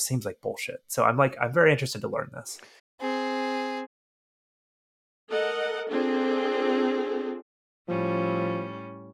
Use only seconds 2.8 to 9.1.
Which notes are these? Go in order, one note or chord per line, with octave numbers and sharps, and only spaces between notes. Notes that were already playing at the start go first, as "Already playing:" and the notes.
C4 G#4
A4 A#4 D#5 F#5
C4 D4 F4 G#4 A4
A2 F3 G3 C#4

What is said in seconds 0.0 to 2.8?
seems like bullshit so i'm like i'm very interested to learn this